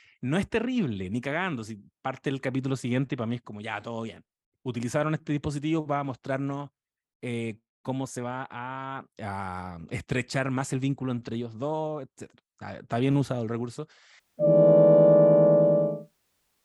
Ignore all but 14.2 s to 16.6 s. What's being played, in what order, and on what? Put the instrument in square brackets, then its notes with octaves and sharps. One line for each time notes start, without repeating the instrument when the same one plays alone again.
[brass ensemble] D#3 E3 G#3 A3 B3 D5